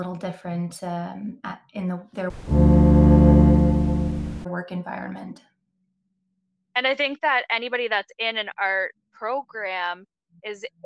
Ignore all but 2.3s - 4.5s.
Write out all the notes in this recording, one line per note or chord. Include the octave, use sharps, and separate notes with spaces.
D2 F3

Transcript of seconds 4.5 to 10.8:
work environment. And I think that anybody that's in an art program is